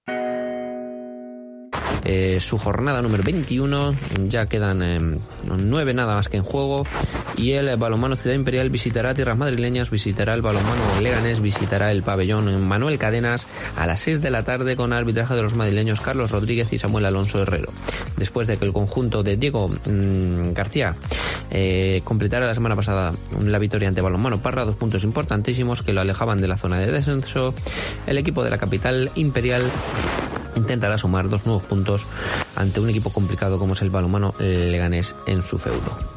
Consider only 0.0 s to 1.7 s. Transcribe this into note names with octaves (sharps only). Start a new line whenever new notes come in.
B3 F#4 G#4 D#5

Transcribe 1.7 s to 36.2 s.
eh, su jornada número 21. Ya quedan eh, nueve nada más que en juego. Y el balonmano Ciudad Imperial visitará tierras madrileñas, visitará el balonmano Leganés, visitará el pabellón Manuel Cadenas a las 6 de la tarde con arbitraje de los madrileños Carlos Rodríguez y Samuel Alonso Herrero. Después de que el conjunto de Diego mm, García eh, completara la semana pasada la victoria ante Balonmano Parra, dos puntos importantísimos que lo alejaban de la zona de descenso, el equipo de la capital imperial intentará sumar dos nuevos puntos ante un equipo complicado como es el balonmano Leganés en su feudo.